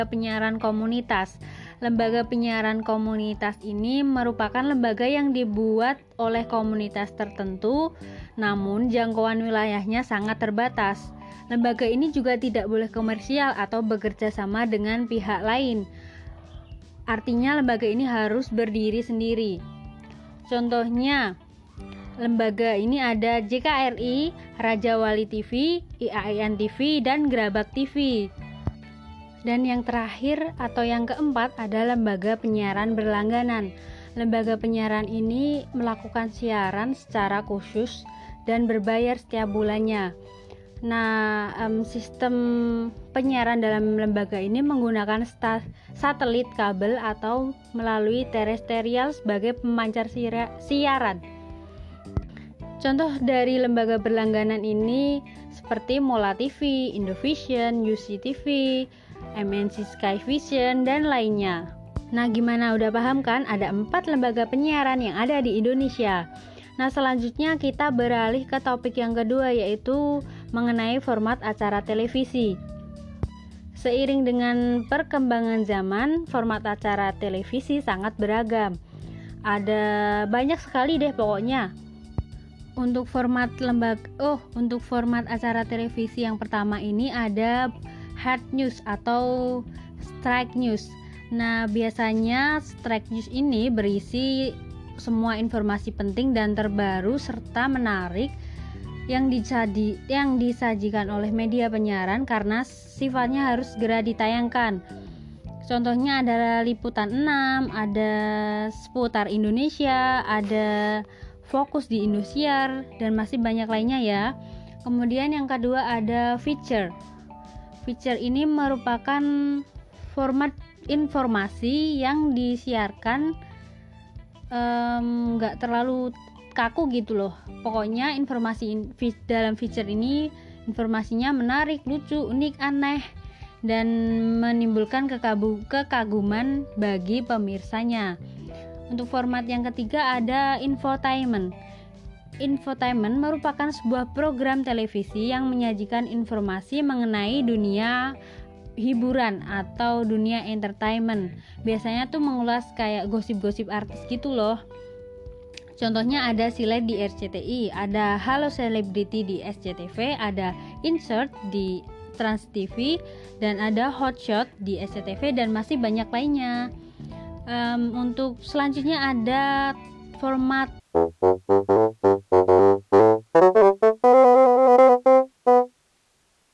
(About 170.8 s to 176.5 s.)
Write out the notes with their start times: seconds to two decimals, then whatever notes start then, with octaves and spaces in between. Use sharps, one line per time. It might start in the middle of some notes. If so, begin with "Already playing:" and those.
170.95 E2
171.22 F#2
171.50 G2
171.69 G2
171.77 A2
172.04 G2
172.32 F#2
172.48 F#2
172.59 G2
172.93 G2
173.00 A2
173.35 E3
173.41 F#3
173.55 A3
173.62 G3
173.83 A3
174.04 B3
174.14 C4
174.24 B3
174.35 C4
174.46 B3
174.57 C4
174.67 B3
174.78 C4
174.88 B3
175.06 C4
175.47 B3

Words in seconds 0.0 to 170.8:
penyiaran komunitas. Lembaga penyiaran komunitas ini merupakan lembaga yang dibuat oleh komunitas tertentu namun jangkauan wilayahnya sangat terbatas. Lembaga ini juga tidak boleh komersial atau bekerja sama dengan pihak lain. Artinya lembaga ini harus berdiri sendiri. Contohnya, lembaga ini ada JKRI, Raja Wali TV, IAIN TV, dan Gerabak TV. Dan yang terakhir atau yang keempat ada lembaga penyiaran berlangganan. Lembaga penyiaran ini melakukan siaran secara khusus dan berbayar setiap bulannya. Nah, um, sistem penyiaran dalam lembaga ini menggunakan satelit kabel atau melalui terestrial sebagai pemancar siaran. Contoh dari lembaga berlangganan ini seperti Mola TV, Indovision, UCTV, MNC Sky Vision, dan lainnya. Nah, gimana udah paham kan? Ada empat lembaga penyiaran yang ada di Indonesia. Nah, selanjutnya kita beralih ke topik yang kedua yaitu mengenai format acara televisi. Seiring dengan perkembangan zaman, format acara televisi sangat beragam. Ada banyak sekali deh pokoknya untuk format lembaga oh untuk format acara televisi yang pertama ini ada hard news atau strike news nah biasanya strike news ini berisi semua informasi penting dan terbaru serta menarik yang disaji, yang disajikan oleh media penyiaran karena sifatnya harus segera ditayangkan. Contohnya adalah liputan 6, ada seputar Indonesia, ada fokus di Indosiar dan masih banyak lainnya ya. Kemudian yang kedua ada feature. Feature ini merupakan format informasi yang disiarkan nggak um, terlalu kaku gitu loh. Pokoknya informasi in, dalam feature ini informasinya menarik, lucu, unik, aneh dan menimbulkan kekaguman bagi pemirsanya. Untuk format yang ketiga ada infotainment. Infotainment merupakan sebuah program televisi yang menyajikan informasi mengenai dunia hiburan atau dunia entertainment. Biasanya tuh mengulas kayak gosip-gosip artis gitu loh. Contohnya ada Silet di RCTI, ada Halo Celebrity di SCTV, ada Insert di Trans TV, dan ada Hotshot di SCTV dan masih banyak lainnya. Um, untuk selanjutnya ada format